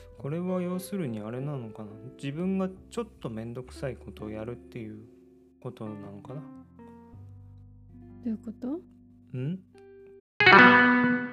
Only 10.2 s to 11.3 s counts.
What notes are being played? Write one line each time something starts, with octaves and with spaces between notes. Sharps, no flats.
G#4
F#4
G3
B3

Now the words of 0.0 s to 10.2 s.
これは要するにあれなのかな。自分がちょっと面倒くさいことをやるっていうことなのかな。どういうこと？ん？